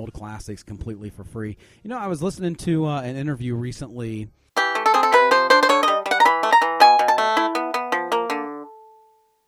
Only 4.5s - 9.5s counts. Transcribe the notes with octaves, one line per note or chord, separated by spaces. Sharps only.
E3 G4
A3
A4
C4 G#4
A4
C3 B4
F3 C5
D4 C5
C5
D3 C#5
G3 D#5
G3
F#5
A#5
E3 B5
A3
A#5
E3
B2 G#5
B2
A5
A3
E4
B3
B3
F3
A#3
D3